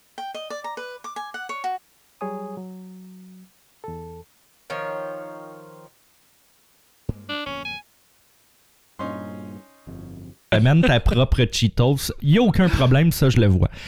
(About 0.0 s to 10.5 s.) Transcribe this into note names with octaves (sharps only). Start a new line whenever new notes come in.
G5
D#5
D5
A#5
B4
D6
G#5
F#5
C#5
F#4
F#3 G3 G#4 C#5 G#5 D#6
F#3
E2 A4
D#3 F3 C#5
G2 G#3 A#3
D4
D1 F2 A#3 C#4
G#5
G2 A#2 C#4 D#4 C6
G1 F2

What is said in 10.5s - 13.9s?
amène ta propre Cheetos. Il n'y a aucun problème, ça, je le vois.